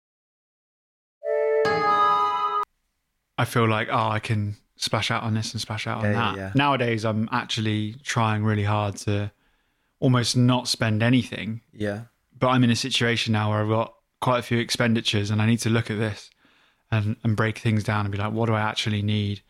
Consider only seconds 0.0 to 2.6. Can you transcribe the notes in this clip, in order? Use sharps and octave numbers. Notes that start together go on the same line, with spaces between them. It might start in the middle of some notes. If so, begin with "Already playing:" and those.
A4 D5 E5
G#4
B5 D#6 E6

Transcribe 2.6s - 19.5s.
I feel like oh, I can splash out on this and splash out on Yeah, yeah, that. Nowadays, I'm actually trying really hard to almost not spend anything. Yeah. But I'm in a situation now where I've got quite a few expenditures, and I need to look at this and and break things down and be like, what do I actually need?